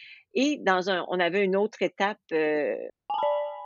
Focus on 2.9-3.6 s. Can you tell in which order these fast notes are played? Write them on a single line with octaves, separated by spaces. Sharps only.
G#5 A5 B5 D5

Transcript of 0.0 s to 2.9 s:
Et dans un, on avait une autre étape, euh,